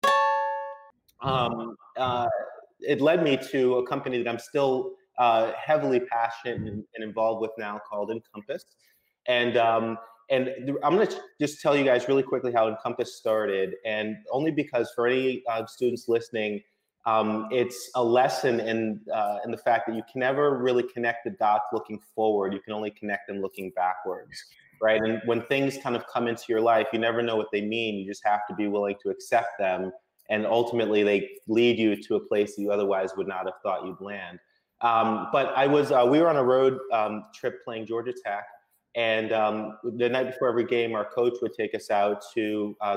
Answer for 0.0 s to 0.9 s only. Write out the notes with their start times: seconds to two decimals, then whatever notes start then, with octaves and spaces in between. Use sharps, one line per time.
0.03 C#5 A5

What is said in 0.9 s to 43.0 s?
um, uh, it led me to a company that I'm still uh, heavily passionate and, and, involved with now called Encompass. And um, and I'm going to just tell you guys really quickly how Encompass started, and only because for any uh, students listening, um, it's a lesson in uh, in the fact that you can never really connect the dots looking forward. You can only connect them looking backwards right? And when things kind of come into your life, you never know what they mean. You just have to be willing to accept them. And ultimately, they lead you to a place you otherwise would not have thought you'd land. Um, but I was, uh, we were on a road um, trip playing Georgia Tech. And um, the night before every game, our coach would take us out to uh,